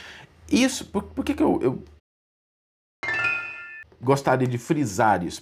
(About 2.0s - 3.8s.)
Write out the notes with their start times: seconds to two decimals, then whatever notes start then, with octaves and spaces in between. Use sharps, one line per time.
3.03 C7
3.08 A6
3.14 E7
3.19 F6
3.24 D#7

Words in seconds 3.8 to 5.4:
gostaria de frisar isso?